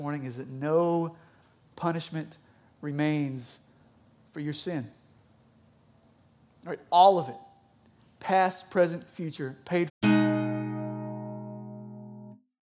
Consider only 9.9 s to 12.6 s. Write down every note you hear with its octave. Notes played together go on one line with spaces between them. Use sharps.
B2 G#3 D#4 D#5 F#5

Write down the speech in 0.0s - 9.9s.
morning is that no punishment remains for your sin. All, right, all of it, past, present, future, paid